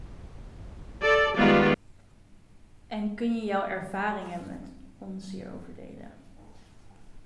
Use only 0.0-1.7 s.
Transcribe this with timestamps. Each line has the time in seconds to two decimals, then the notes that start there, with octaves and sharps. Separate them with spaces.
1.02 A4 D5
1.36 D#3 G3 G#3 B3 F4 D5